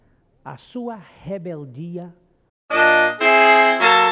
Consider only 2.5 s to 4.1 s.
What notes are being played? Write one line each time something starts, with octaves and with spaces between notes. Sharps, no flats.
A#2 D4 D#5
C4 E4 G#4
F#3 A#3 A4 A5